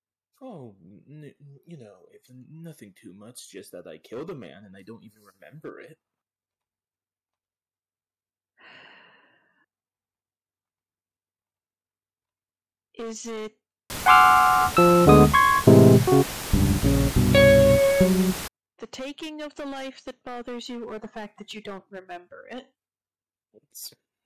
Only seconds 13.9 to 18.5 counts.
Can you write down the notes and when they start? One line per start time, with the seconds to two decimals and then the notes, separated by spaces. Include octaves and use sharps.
14.06 F#5 G#5 C6 D6 E6 F6
14.77 F3 E6
15.06 D2 D3 G#3 B3 D#6
15.34 C6 C#6 G#6
15.67 A2 C3 E3 G#3
16.07 C#3 F#4
16.53 F1 C#2 G2
16.83 A#1 C#3 C#4
17.16 C2 G2 B2
17.35 C#5
18.00 F#3 G3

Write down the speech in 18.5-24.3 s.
the taking of the life that bothers you, or the fact that you don't remember it? It's